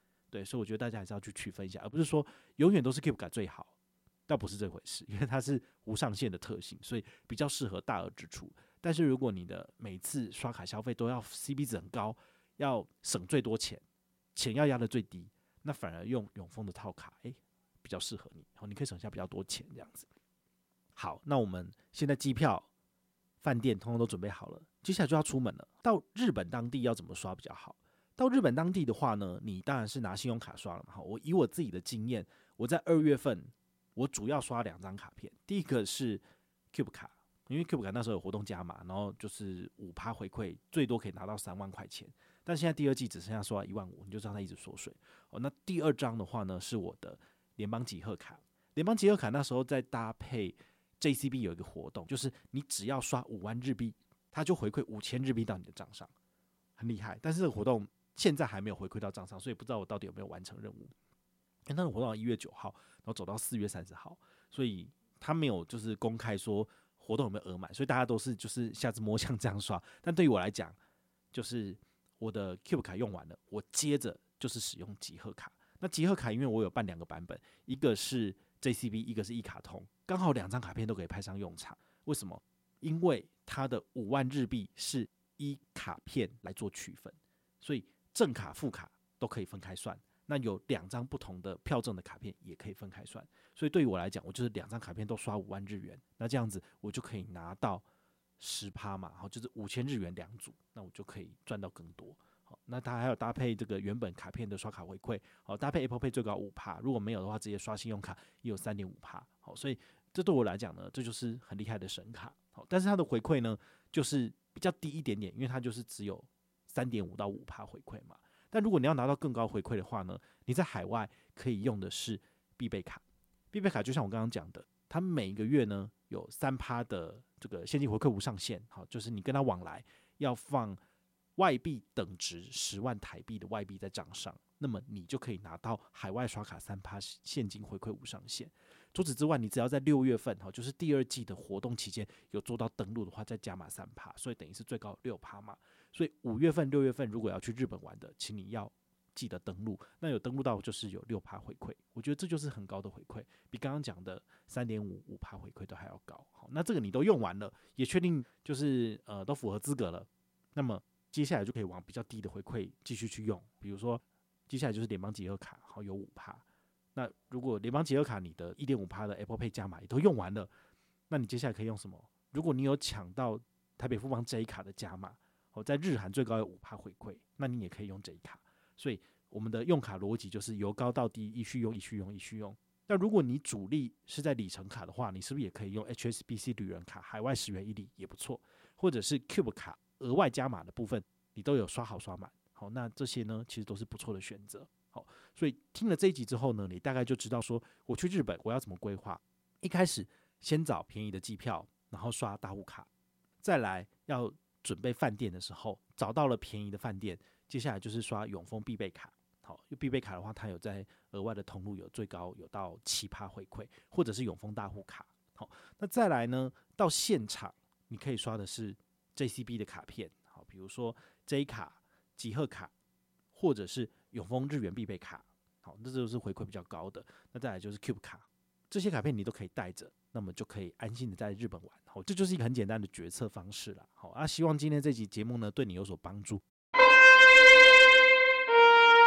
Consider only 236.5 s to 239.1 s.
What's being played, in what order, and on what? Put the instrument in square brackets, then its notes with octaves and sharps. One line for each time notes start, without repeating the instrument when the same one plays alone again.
[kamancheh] C5
A#4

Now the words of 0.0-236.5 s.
对，所以我觉得大家还是要去区分一下，而不是说 永远都是 Cube 卡最好。倒不是这回事，因为它是无上限的特性，所以比较适合大额支出。但是如果你的每次刷卡消费都要 CP 值很高，要省最多钱，钱要压得最低，那反而用永丰的套卡，诶，比较适合你，然后你可以省下比较多钱这样子。好，那我们现在机票、饭店通通都准备好了，接下来就要出门了。到日本当地要怎么刷比较好？到日本当地的话呢，你当然是拿信用卡刷了嘛。好，我以我自己的经验，我在二月份我主要刷两张卡片，第一个是 Cube 卡，因为 Cube 卡那时候有活动加码，然后就是五趴回馈，最多可以拿到三万块钱。但现在第二季只剩下刷一万五，你就知道它一直缩水。哦，那第二张的话呢，是我的联邦集贺卡，联邦集贺卡那时候在搭配 JCB 有一个活动，就是你只要刷五万日币，它就回馈五千日币到你的账上，很厉害。但是这个活动。现在还没有回馈到账上，所以不知道我到底有没有完成任务。因为那个活动一月九号，然后走到四月三十号，所以他没有就是公开说活动有没有额满，所以大家都是就是瞎子摸象这样刷。但对于我来讲，就是 我的 Cube 卡用完了，我接着就是使用集贺卡。那集贺卡因为我有办两个版本，一个是 JCB，一个是一卡通，刚好两张卡片都可以派上用场。为什么？因为它的五万日币是依卡片来做区分，所以。正卡副卡都可以分开算，那有两张不同的票证的卡片也可以分开算，所以对于我来讲，我就是两张卡片都刷五万日元，那这样子我就可以拿到十趴嘛，好，就是五千日元两组，那我就可以赚到更多。好，那它还有搭配这个原本卡片的刷卡回馈，好，搭配 Apple Pay 最高五趴，如果没有的话，直接刷信用卡也有三点五趴。好，所以这对我来讲呢，这就是很厉害的神卡。好，但是它的回馈呢，就是比较低一点点，因为它就是只有。三点五到五趴回馈嘛，但如果你要拿到更高回馈的话呢，你在海外可以用的是必备卡。必备卡就像我刚刚讲的，它每一个月呢有三趴的这个现金回馈无上限，好，就是你跟他往来要放外币等值十万台币的外币在账上。那么你就可以拿到海外刷卡三趴现金回馈无上限。除此之外，你只要在六月份哈，就是第二季的活动期间有做到登录的话，再加码三趴，所以等于是最高六趴嘛。所以五月份、六月份如果要去日本玩的，请你要记得登录。那有登录到就是有六趴回馈，我觉得这就是很高的回馈，比刚刚讲的三点五五趴回馈都还要高。好，那这个你都用完了，也确定就是呃都符合资格了，那么接下来就可以往比较低的回馈继续去用，比如说。接下来就是联邦集合卡，好，有五趴。那如果联邦集合卡你的一点五趴的 Apple Pay 加码也都用完了，那你接下来可以用什么？如果你有抢到 台北富邦 J 卡的加码，哦，在日韩最高有五趴回馈，那你也可以用 J 卡。所以我们的用卡逻辑就是由高到低，一续用，一续用，一续用。那如果你主力是在里程卡的话，你是不是也可以用 HSBC 旅人卡，海外十元一里也不错，或者是 Cube 卡额外加码的部分，你都有刷好刷满。好，那这些呢，其实都是不错的选择。好，所以听了这一集之后呢，你大概就知道说，我去日本我要怎么规划。一开始先找便宜的机票，然后刷大户卡，再来要准备饭店的时候，找到了便宜的饭店，接下来就是刷永丰必备卡。好，因为必备卡的话，它有在额外的通路有最高有到七趴回馈，或者是永丰大户卡。好，那再来呢，到现场你可以刷的是 JCB 的卡片。好，比如说 J 卡。集贺卡，或者是永丰日元必备卡，好，这就是回馈比较高的。那再来就是 Cube 卡，这些卡片你都可以带着，那么就可以安心的在日本玩。好，这就是一个很简单的决策方式了。好啊，希望今天这集节目呢对你有所帮助。